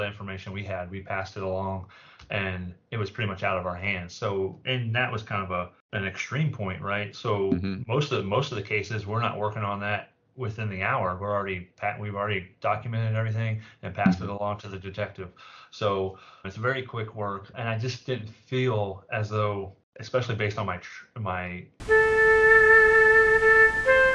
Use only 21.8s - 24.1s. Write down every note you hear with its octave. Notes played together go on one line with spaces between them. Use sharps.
A4
A4
C5